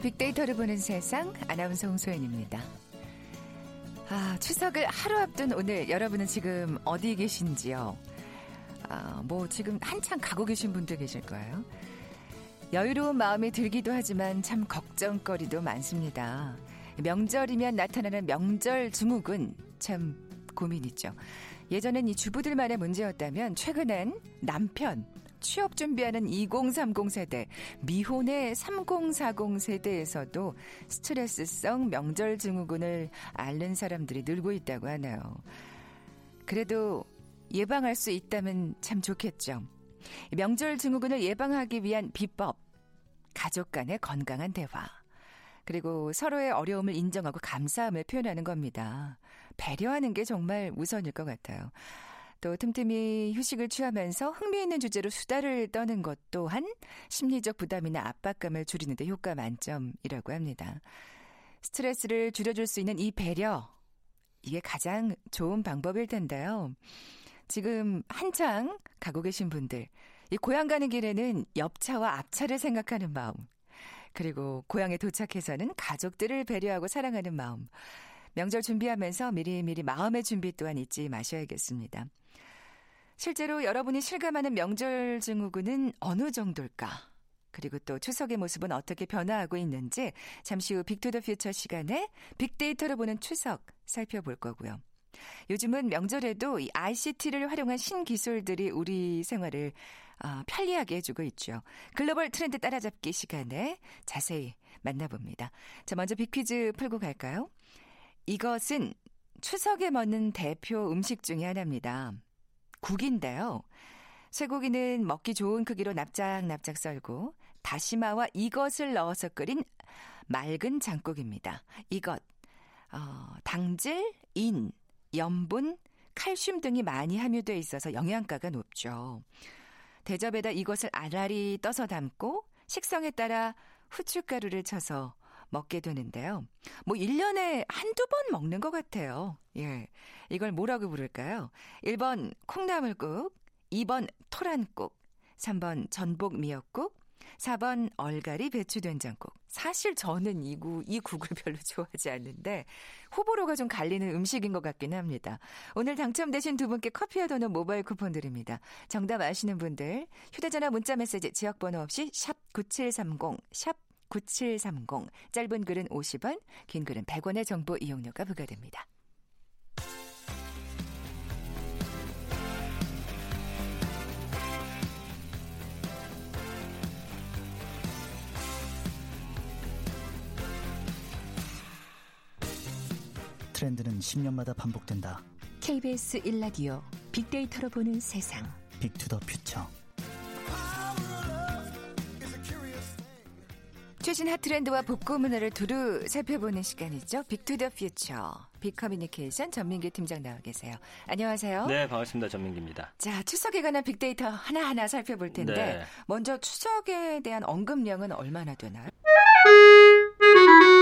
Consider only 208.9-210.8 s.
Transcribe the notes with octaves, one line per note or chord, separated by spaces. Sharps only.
D#5
G#5
A5
F#5
G#4
G#4
F#4
E4
F#4